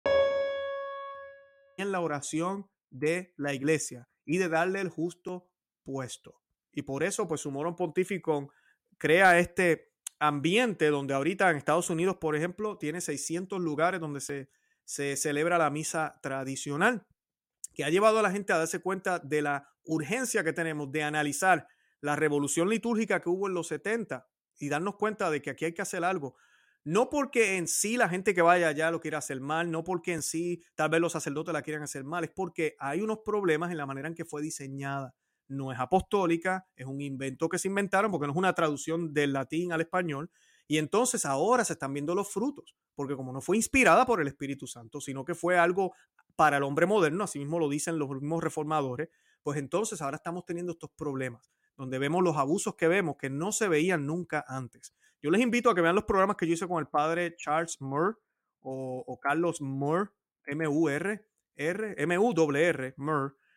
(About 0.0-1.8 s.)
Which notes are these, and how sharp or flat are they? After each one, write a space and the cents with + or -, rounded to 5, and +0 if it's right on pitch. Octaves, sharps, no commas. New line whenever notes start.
C#5 -5